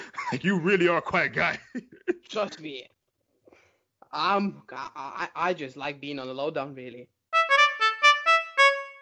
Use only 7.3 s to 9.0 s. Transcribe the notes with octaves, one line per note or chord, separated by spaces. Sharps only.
E5
C#5
D5
A4
D5
E5
C#5